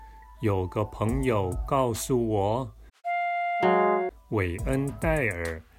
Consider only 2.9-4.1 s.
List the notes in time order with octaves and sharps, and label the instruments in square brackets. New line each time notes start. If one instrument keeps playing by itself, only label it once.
[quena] F5
[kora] F#3 [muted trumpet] G#3